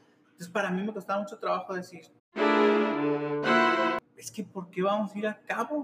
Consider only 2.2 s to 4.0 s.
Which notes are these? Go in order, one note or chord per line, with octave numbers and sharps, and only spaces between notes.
A3 D4 E4 F4 G#4 A#4
D3
F3 A#3 E4 F#4 C5 F#5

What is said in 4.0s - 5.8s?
es que ¿por qué vamos a ir a cabo?